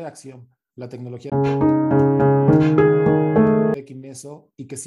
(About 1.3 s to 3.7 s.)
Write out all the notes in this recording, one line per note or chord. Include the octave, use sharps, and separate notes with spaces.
C#3
D#4
C#3
C#3
D#3
G#4
D#3
A3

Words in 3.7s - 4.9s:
de Kineso y que es